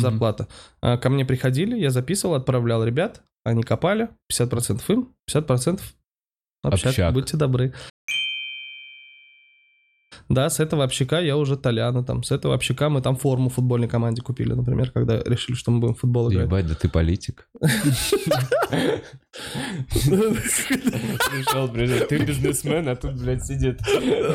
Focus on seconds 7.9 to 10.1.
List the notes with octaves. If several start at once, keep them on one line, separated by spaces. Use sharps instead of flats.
D7 D#7 G7